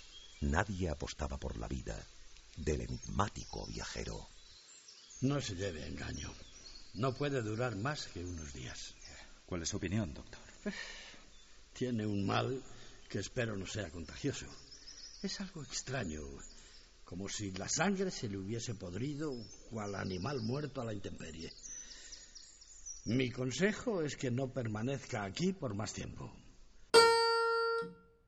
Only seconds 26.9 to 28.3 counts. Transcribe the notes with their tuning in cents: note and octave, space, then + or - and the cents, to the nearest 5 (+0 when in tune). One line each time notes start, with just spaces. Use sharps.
A#4 -25